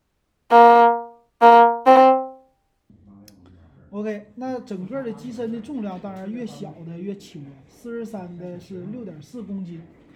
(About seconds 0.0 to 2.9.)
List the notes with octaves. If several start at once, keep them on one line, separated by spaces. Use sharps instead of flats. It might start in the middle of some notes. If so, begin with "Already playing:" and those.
A#3
A#3
C4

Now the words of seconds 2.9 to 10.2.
OK，那整个的机身的重量，当然越小的越轻了。四十三的是六点四公斤，